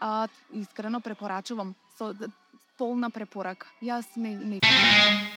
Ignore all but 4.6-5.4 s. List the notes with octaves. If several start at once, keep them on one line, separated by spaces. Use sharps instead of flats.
A3
C4
G3
A#2
G#3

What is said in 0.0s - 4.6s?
а искрено препорачувам со полна препорака. Јас не не